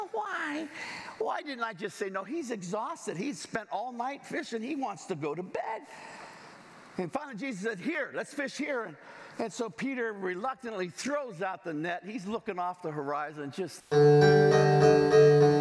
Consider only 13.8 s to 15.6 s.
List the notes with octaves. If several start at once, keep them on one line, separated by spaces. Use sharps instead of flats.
D3
G3 G5
D3 D#5
D3 D#5
D3 D#5
D3